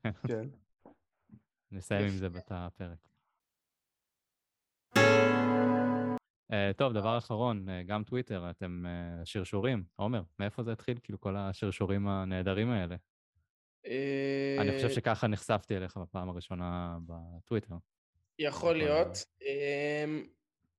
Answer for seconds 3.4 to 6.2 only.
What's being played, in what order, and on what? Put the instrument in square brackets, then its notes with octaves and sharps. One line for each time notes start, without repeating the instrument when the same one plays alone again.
[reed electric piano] A2 [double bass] D3 B3 [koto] C#4 G#4 A4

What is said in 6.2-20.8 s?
אה, טוב, דבר אחרון, אה, גם טוויטר, אתם אה, שרשורים. עומר, מאיפה זה התחיל? כאילו כל השרשורים הנהדרים האלה. אה, אני חושב שככה נחשפתי אליך בפעם הראשונה בטוויטר. יכול להיות.